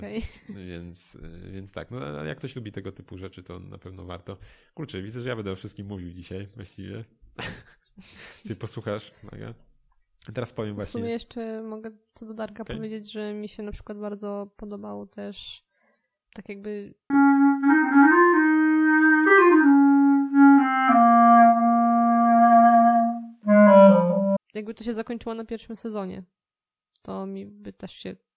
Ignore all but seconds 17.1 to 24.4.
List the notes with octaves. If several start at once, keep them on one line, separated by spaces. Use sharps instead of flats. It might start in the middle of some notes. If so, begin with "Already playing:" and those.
Already playing: C#4
C#4
D#4
C4
C#4
D#4
F4
D#4
G4
F4
D#4
C#4
C#4
C4
A#3
A#3
G#3
G3
F3
G3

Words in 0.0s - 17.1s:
Okej. Więc, y, więc tak, no ale jak ktoś lubi tego typu rzeczy, to na pewno warto. Kurczę, widzę, że ja będę o wszystkim mówił dzisiaj właściwie. Ty posłuchasz, Maga? Teraz powiem W właśnie. sumie jeszcze mogę co do Darka Okej. powiedzieć, że mi się na przykład bardzo podobało też tak jakby,